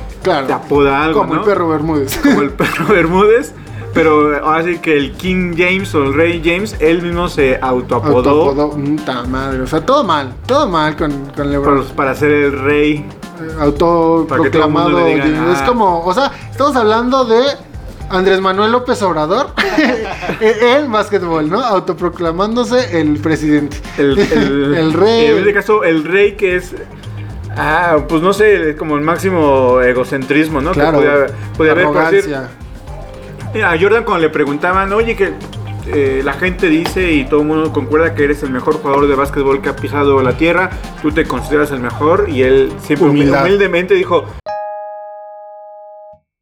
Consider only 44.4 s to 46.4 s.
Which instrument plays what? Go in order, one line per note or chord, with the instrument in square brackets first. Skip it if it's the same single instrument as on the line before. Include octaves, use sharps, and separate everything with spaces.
[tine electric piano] D#5 G#5